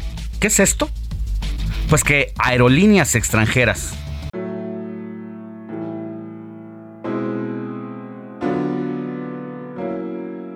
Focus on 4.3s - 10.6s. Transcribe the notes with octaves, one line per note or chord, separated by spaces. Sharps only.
A2 F#3 A3
A2 E3 G3
B2 G#3 C4 E4
D3 F#3 B3 D4 F4
F#3 A#3 C#4 E4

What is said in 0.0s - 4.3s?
¿Qué es esto? Pues que aerolíneas extranjeras